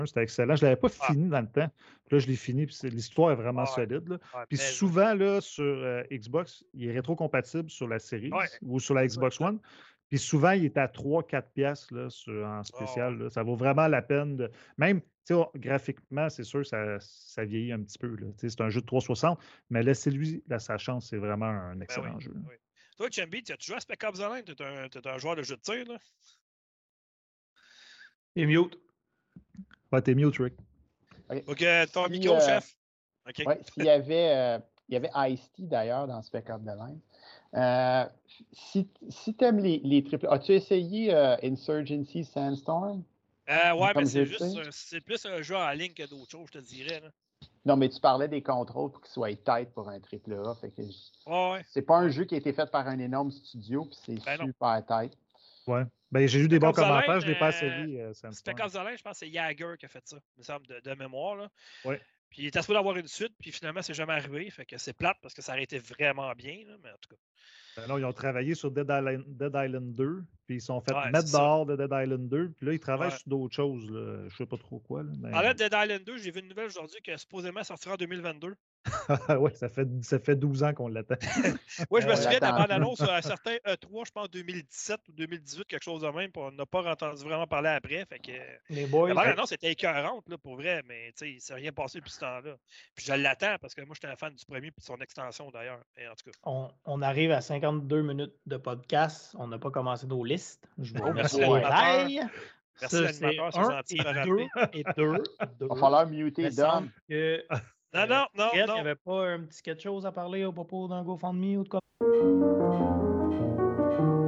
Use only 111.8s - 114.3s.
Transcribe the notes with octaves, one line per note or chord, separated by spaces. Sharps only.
A#3
F#2
D4
F3
F2
G#3
D#4
A#2
F#4
D4
D#3